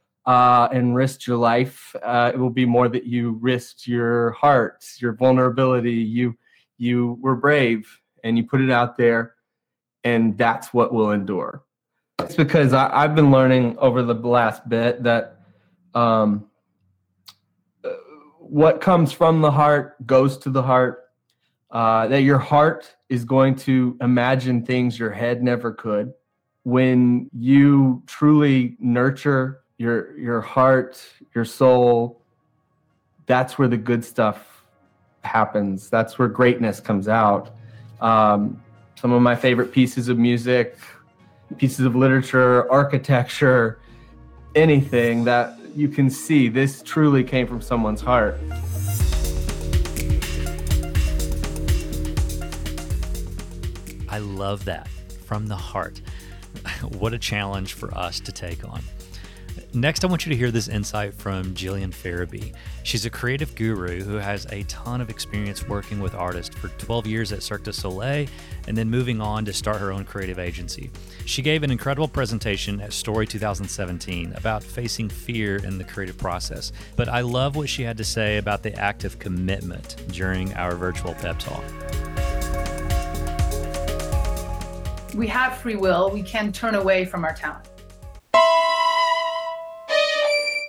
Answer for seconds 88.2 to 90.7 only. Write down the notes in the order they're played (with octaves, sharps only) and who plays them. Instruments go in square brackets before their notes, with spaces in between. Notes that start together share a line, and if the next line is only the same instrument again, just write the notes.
[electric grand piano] E5 C6 [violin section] B5
[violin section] D5 D#5
D7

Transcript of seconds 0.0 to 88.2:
uh, and risked your life. Uh, it will be more that you risked your heart, your vulnerability. You you were brave and you put it out there, and that's what will endure. It's because I, have been learning over the last bit that um, what comes from the heart goes to the heart. Uh, that your heart is going to imagine things your head never could. When you truly nurture your your heart, your soul. That's where the good stuff happens. That's where greatness comes out. Um, some of my favorite pieces of music, pieces of literature, architecture, anything that you can see this truly came from someone's heart. I love that from the heart. what a challenge for us to take on. Next, I want you to hear this insight from Gillian Ferrabee. She's a creative guru who has a ton of experience working with artists for 12 years at Cirque du Soleil and then moving on to start her own creative agency. She gave an incredible presentation at Story 2017 about facing fear in the creative process, but I love what she had to say about the act of commitment during our virtual pep talk. We have free will, we can turn away from our talent